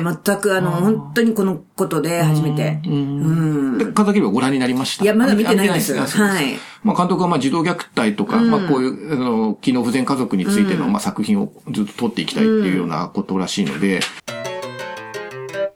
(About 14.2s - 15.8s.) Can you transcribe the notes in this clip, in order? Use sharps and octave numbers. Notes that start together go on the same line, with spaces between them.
A#2 E5
F#3 A3 C#5
B2 C5
F#3 A3
A2
F3 G#3
C3
E3 G3